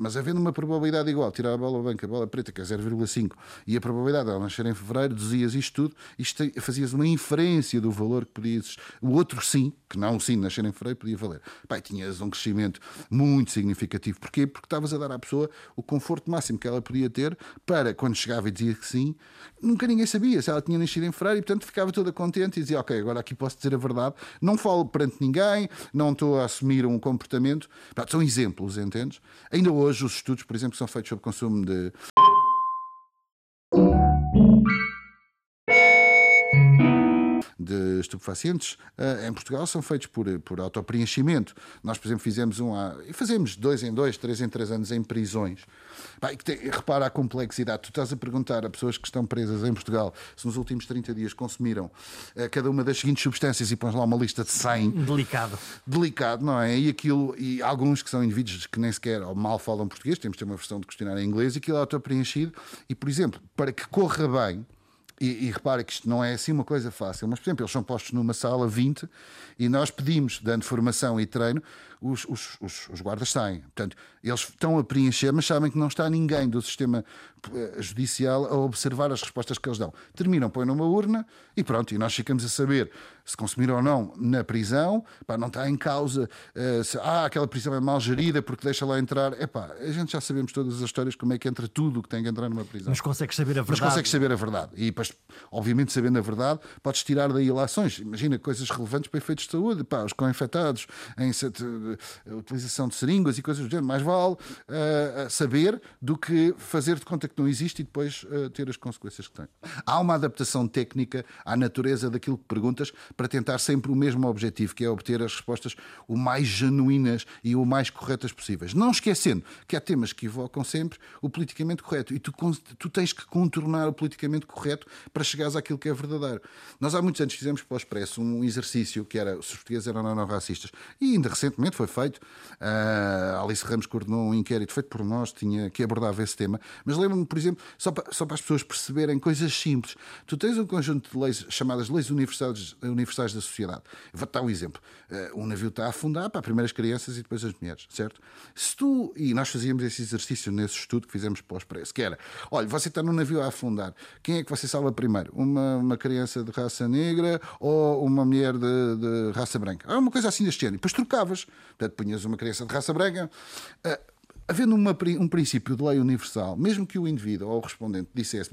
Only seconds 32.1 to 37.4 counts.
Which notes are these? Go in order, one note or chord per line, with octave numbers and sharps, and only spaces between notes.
C6
F#3 D4 D#4 F4 B4
D2 F#5
B1 C#3 G3 A3
D6 E6 F6 G6 B6 C#7
A4 B4 F5 C#7
C#3
B3 D#4 E4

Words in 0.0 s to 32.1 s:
Mas havendo uma probabilidade igual, tirar a bola branca, a bola preta, que é 0,5, e a probabilidade dela nascer em fevereiro, dizias isto tudo, isto fazias uma inferência do valor que podia existir. O outro sim, que não sim nascer em fevereiro, podia valer. Pai, tinhas um crescimento muito significativo. Porquê? Porque estavas a dar à pessoa o conforto máximo que ela podia ter para, quando chegava e dizia que sim, nunca ninguém sabia se ela tinha nascido em fevereiro e, portanto, ficava toda contente e dizia, ok, agora aqui posso dizer a verdade, não falo perante ninguém, não estou a assumir um comportamento. São exemplos, entendes? Ainda hoje, os estudos, por exemplo, são feitos sobre consumo de,